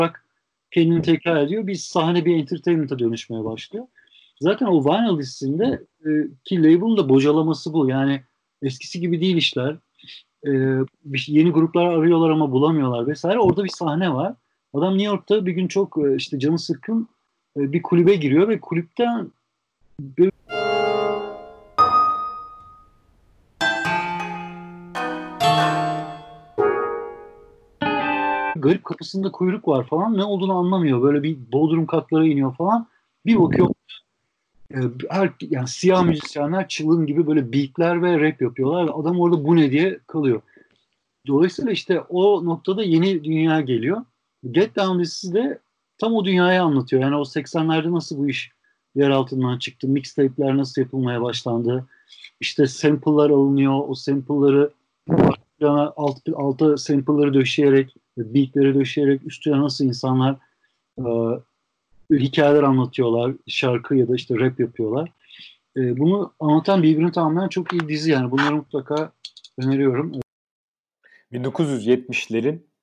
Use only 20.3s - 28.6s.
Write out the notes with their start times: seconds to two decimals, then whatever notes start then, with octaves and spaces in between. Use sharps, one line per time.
20.50 A2 C3 G#3 F5
21.78 D#6
23.61 E4 G5 A5
23.85 F3 G#4
24.20 G#4
24.95 G3 B3 D#4
25.41 D#3 A4 F5 C#6
25.58 G3 D4 F4
26.58 F#4 G#4 A#4
27.82 D4 G#4
27.99 D4 G4 C5 A5